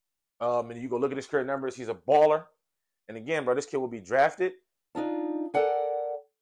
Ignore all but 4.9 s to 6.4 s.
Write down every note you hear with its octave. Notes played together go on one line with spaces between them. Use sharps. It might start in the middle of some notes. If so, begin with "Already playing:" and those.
D4 D#4 F4 A5
A4 A#4 D5 F#5 G#5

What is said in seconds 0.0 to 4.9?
Um, and you go look at his career numbers. He's a baller. And again, bro, this kid will be drafted.